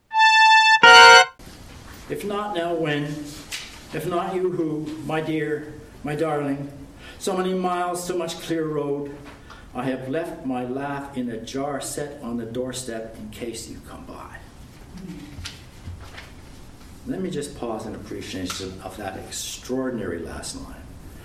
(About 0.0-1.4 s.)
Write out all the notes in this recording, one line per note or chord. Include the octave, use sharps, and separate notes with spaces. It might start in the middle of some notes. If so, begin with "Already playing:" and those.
A5
A#4 C5 F#5 F#6